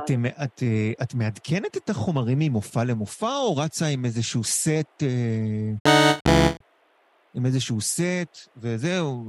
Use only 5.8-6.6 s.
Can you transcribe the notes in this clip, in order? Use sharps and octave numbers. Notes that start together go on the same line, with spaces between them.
D3 D#4 F#5
C#2 E3